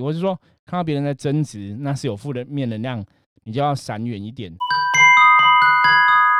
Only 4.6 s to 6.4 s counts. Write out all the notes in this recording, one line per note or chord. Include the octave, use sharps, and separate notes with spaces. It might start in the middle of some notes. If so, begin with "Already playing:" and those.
Already playing: B5
G6
B5 C7
D#6
B5
F#6
B5 G#6
D#6